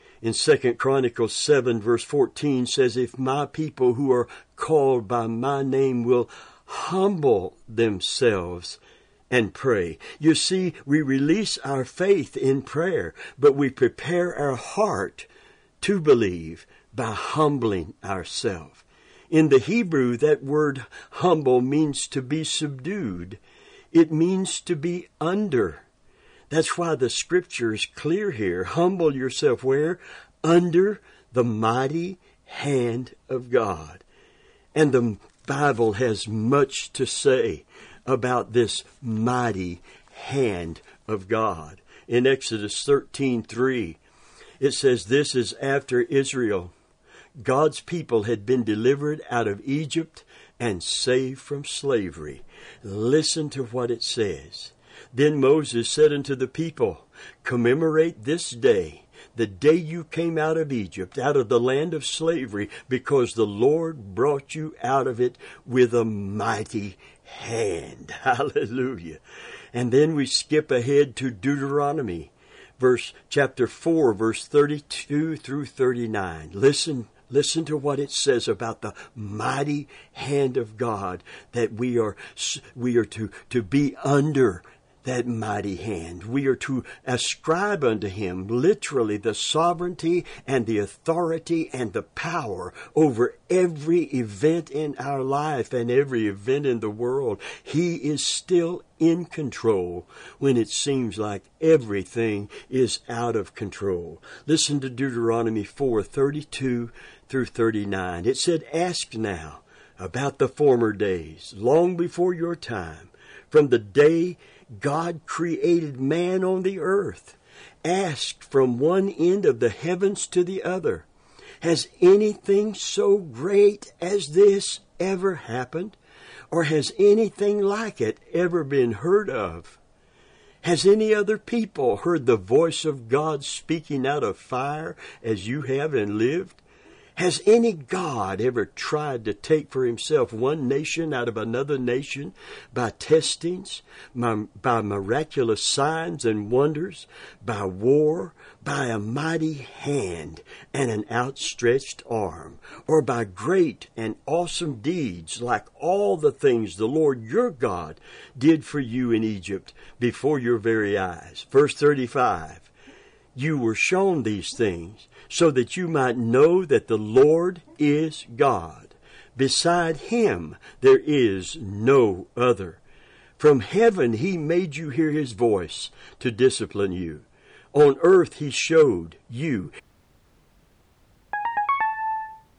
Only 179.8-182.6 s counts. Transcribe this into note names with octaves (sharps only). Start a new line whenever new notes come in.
G#5
A#5
G#5
C#6
A5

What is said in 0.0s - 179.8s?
In 2 Chronicles 7 verse 14 says, If my people who are called by my name will humble themselves and pray. You see, we release our faith in prayer, but we prepare our heart to believe by humbling ourselves. In the Hebrew, that word humble means to be subdued. It means to be under. That's why the scripture is clear here. Humble yourself where? Under the mighty hand of God. And the Bible has much to say about this mighty hand of God. In Exodus 13:3, it says this is after Israel God's people had been delivered out of Egypt and saved from slavery. Listen to what it says. Then Moses said unto the people, Commemorate this day the day you came out of Egypt, out of the land of slavery, because the Lord brought you out of it with a mighty hand. Hallelujah. And then we skip ahead to Deuteronomy, verse, chapter 4, verse 32 through 39. Listen, Listen to what it says about the mighty hand of God that we are, we are to, to be under that mighty hand. We are to ascribe unto him literally the sovereignty and the authority and the power over every event in our life and every event in the world. He is still in control when it seems like everything is out of control. Listen to Deuteronomy 4:32 through 39. It said, "Ask now about the former days, long before your time, from the day God created man on the earth, asked from one end of the heavens to the other, has anything so great as this ever happened? Or has anything like it ever been heard of? Has any other people heard the voice of God speaking out of fire as you have and lived? Has any God ever tried to take for himself one nation out of another nation by testings, by miraculous signs and wonders, by war, by a mighty hand and an outstretched arm, or by great and awesome deeds like all the things the Lord your God did for you in Egypt before your very eyes? Verse 35. You were shown these things so that you might know that the Lord is God. Beside him there is no other. From heaven he made you hear his voice to discipline you. On earth he showed you